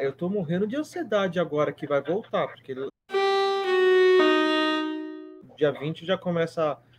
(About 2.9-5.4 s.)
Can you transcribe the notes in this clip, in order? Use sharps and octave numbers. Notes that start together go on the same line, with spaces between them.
G4
F#4
D#4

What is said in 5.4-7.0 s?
dia 20 já começa